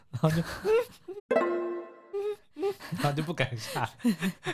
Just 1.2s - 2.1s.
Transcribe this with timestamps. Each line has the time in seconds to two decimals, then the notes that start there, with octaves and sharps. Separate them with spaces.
1.31 C5
1.36 E5
1.41 F4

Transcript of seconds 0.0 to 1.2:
然后就，